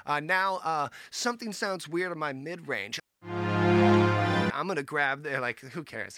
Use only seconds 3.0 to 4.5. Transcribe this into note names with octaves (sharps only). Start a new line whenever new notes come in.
G#2 F3 F4
F#2 G#3 B4 G5 A6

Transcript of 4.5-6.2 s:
I'm gonna grab the, like, who cares?